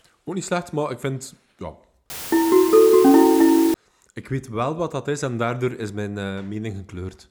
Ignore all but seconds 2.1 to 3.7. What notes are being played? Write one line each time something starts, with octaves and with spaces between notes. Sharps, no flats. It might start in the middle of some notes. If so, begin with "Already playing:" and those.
E4
F#4
A4
F#4
C#4
E4
E4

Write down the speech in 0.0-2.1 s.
Ook niet slecht, maar ik vind... Ja,